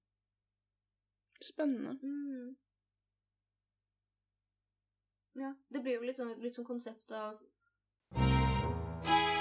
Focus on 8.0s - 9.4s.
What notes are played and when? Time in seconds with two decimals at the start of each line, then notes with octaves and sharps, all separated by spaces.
8.15 C2 A2 C4 A#4
8.62 E2
9.04 E4 G#4 G#5